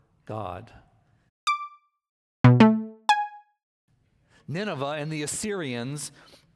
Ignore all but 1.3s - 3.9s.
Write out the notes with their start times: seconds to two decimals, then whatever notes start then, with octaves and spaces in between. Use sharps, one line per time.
1.47 D6
2.44 B2
2.60 A3
3.09 G#5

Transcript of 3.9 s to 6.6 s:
Nineveh and the Assyrians